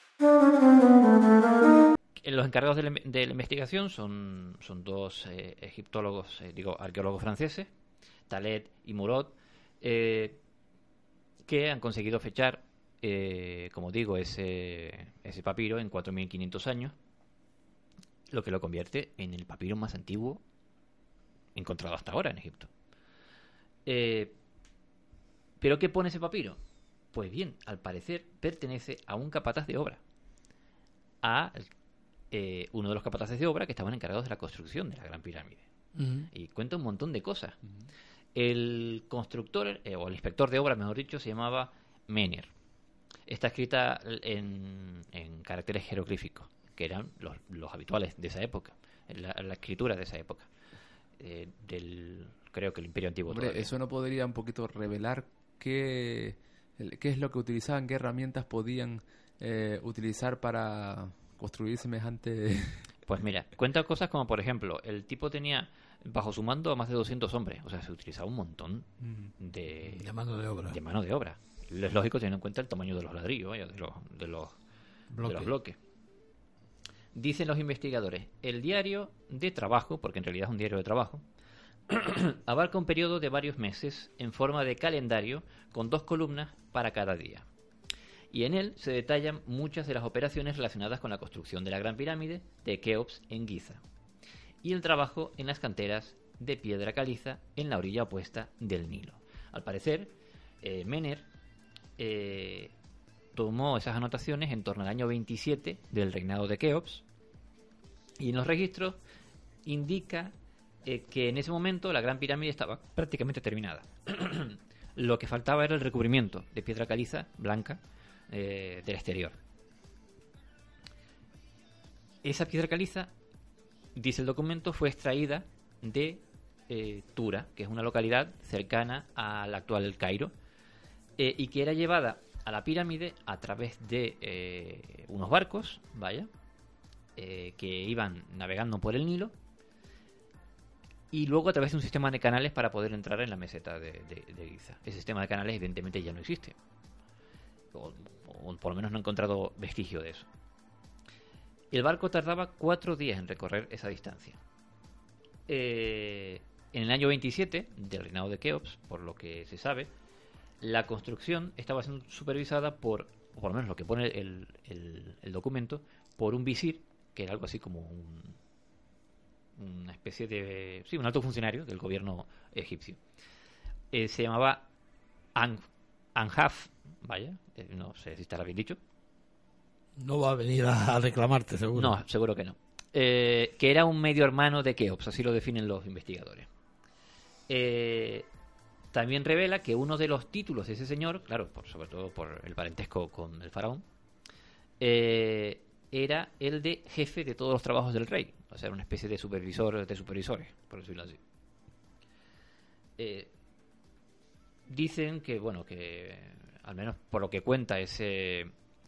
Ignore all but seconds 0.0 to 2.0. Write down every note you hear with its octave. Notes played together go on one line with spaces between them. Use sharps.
D4
C#4
C#4
C4
B3
A3
A3
A#3
D#4